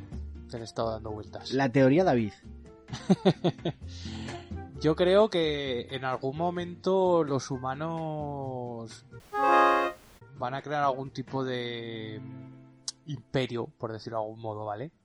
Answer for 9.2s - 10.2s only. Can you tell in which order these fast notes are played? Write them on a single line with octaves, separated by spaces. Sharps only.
G#4 C#4 C5 F4 D#5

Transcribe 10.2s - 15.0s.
van a crear algún tipo de imperio, por decirlo de algún modo, ¿vale?